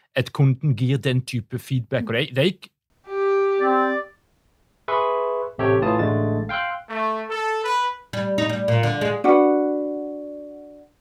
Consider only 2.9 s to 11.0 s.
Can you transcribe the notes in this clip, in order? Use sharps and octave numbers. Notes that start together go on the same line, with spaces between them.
G4
C4 D5
G#4 B4 E5 C6 C#6
A1 C3 G4 A4 C#5 G5
A2 E3 F4 A5 D#6
A1 D3 G#3 A3 A6
F5 G5 C6 E6 F#6
A3
A4
B4
G3
D#4
G3
A#2
D3
G#3
D4 F#4 B4 F#5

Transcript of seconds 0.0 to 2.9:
at kunden giver den type feedback. Mm. Og det er, det er ikke